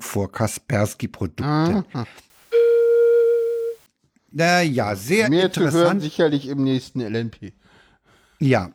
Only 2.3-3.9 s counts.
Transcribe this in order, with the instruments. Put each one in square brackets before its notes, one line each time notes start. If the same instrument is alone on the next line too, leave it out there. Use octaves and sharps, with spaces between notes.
[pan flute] A#4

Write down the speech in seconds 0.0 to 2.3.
vor Kaspersky-Produkten?